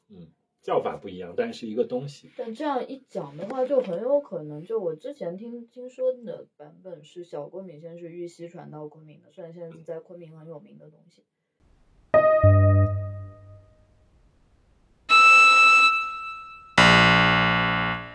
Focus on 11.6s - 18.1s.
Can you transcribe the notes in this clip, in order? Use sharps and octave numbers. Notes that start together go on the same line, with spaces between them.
D#5
G2
E6
A#1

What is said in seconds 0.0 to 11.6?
嗯，叫法不一样，但是一个东西。但这样一讲的话，就很有可能，就我之前听听说的版本是小锅米线是玉溪传到昆明的，虽然现在是在昆明很有名的东西，